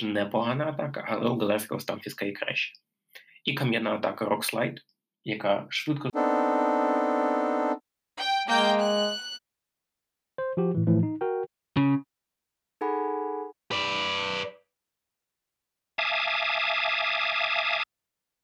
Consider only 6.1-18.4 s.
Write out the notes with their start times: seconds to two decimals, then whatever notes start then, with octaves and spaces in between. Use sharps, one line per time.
6.15 B3 C4 D4 D#4 A4
8.19 G5
8.48 G#3 A#3 G5 G6
8.79 F#6
10.38 C5
10.57 F3 F#4 G4
10.75 A2 E3
10.87 A2 E3 F3 A3
11.03 D#4
11.21 F#4 A#4 G5
11.77 C#3
12.81 D#4 G#4 A4 F#5 G#5 B5
13.71 B4 D5
15.98 E5 F5 G#5 A5 D6 D#6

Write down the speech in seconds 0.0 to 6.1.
непогана атака, але у Галерського стамфіска і краще. І кам'яна атака Rockslide, яка швидко